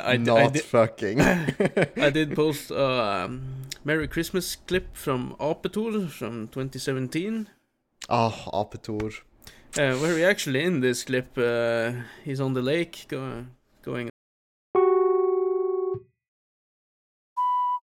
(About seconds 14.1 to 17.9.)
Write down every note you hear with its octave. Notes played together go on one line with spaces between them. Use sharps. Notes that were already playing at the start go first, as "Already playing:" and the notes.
F#4 G4 C#6
B5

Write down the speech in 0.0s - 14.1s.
I, d- not I, did, fucking. I did post a um, Merry Christmas clip from Apetor from 2017. oh, Apetor. Uh, where he actually in this clip, uh, he's on the lake go- going